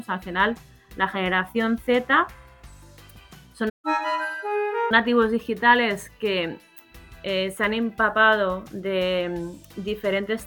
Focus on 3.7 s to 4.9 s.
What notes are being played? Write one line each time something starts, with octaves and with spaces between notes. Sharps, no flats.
D#4 G#5 E6
D#5 B5 F6
G6
G#4
A#4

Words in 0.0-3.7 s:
sea, al final, la generación Z son